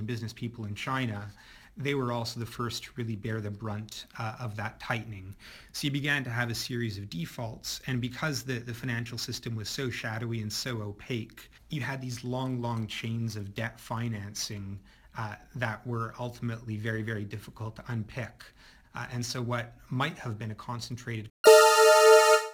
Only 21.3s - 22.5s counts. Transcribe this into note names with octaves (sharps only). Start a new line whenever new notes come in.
A4 D#5 F6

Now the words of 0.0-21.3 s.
and business people in China, they were also the first to really bear the brunt uh, of that tightening. So you began to have a series of defaults. And because the, the financial system was so shadowy and so opaque, you had these long, long chains of debt financing uh, that were ultimately very, very difficult to unpick. Uh, and so what might have been a concentrated